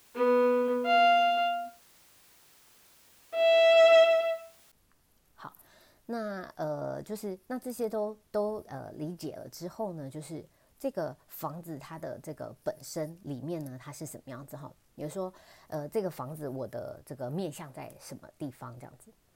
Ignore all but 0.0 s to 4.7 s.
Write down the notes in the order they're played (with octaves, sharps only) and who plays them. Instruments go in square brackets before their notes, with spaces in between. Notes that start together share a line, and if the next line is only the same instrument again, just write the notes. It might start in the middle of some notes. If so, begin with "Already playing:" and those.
[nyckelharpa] B3
F5
[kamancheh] E5